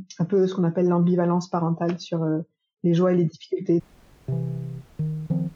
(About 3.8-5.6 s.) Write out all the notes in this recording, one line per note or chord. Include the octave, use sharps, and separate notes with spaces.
C3 E3
D#3
D#3 F3 C4